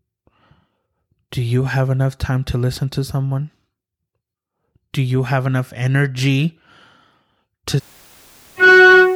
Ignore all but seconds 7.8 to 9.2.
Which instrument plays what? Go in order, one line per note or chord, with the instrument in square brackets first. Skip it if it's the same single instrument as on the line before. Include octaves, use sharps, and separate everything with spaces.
[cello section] F#4 [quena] F#6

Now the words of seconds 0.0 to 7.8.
Do you have enough time to listen to someone? Do you have enough energy to